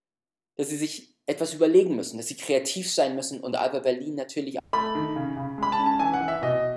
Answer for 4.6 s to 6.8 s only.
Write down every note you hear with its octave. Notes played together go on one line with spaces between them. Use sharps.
A3 B5
D#3
C#3
C#3
G#3 B5
A5
C#4
A5
E3 G#5
F#5
E3
E5
B2 D#5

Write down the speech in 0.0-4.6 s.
dass sie sich etwas überlegen müssen, dass sie kreativ sein müssen und Alba Berlin natürlich